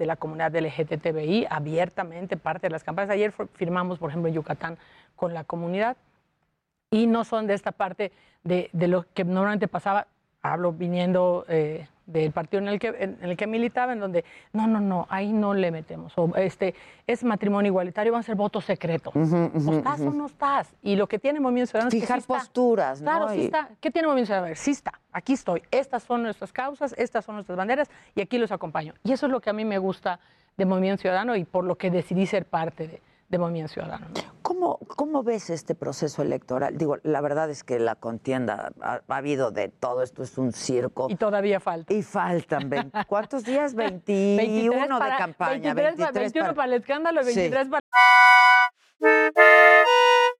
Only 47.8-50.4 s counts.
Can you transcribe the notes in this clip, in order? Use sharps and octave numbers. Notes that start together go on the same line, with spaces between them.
F#5 B5 D6 F#6
D#4 A4
F4 A4 D#5 F5
B4 A#5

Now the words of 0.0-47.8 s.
la comunidad LGTBI, abiertamente parte de las campañas. Ayer firmamos, por ejemplo, en Yucatán con la comunidad y no son de esta parte de, de lo que normalmente pasaba, hablo viniendo eh, del partido en el que en el que militaba en donde no no no ahí no le metemos. O este es matrimonio igualitario va a ser voto secreto. O estás o no estás y lo que tiene Movimiento Ciudadano fijar es que sí posturas está. claro sí está. Qué tiene Movimiento Ciudadano sí está. Aquí estoy. Estas son nuestras causas estas son nuestras banderas y aquí los acompaño. Y eso es lo que a mí me gusta de Movimiento Ciudadano y por lo que decidí ser parte de de Movimiento Ciudadano. ¿Cómo, ¿Cómo ves este proceso electoral? Digo, la verdad es que la contienda ha, habido de todo, esto es un circo. Y todavía falta. Y faltan, ¿cuántos días? 21 de campaña. 23, 21 para, el escándalo y 23 para